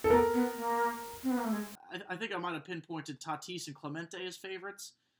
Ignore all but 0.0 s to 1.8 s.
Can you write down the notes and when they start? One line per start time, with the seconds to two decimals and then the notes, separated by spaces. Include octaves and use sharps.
0.04 A4
0.10 B3 A#4
0.34 B3
0.57 A#3
1.23 C4
1.31 B3
1.38 A#3
1.45 A3
1.52 G#3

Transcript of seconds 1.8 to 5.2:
I, I think I might have pinpointed Tatis and Clemente as favorites,